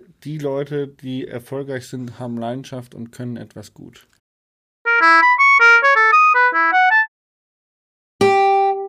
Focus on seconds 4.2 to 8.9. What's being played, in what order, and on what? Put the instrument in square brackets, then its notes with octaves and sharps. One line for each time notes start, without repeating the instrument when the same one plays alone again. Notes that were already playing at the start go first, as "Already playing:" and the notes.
[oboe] A#4
E4
B5
C#6
A#4
C#5
A4
D#6
B4
E4
F#5
A5
[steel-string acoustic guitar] G4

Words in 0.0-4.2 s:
die Leute, die erfolgreich sind, haben Leidenschaft und können etwas gut.